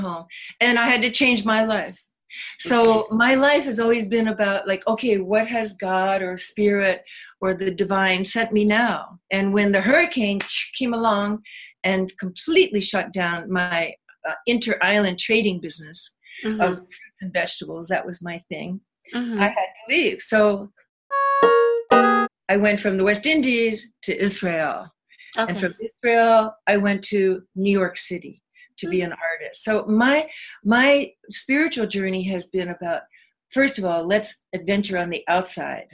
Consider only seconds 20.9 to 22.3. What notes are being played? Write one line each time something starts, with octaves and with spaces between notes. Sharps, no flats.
C#5
A#4
A#3 G4 B4 D#5
G#4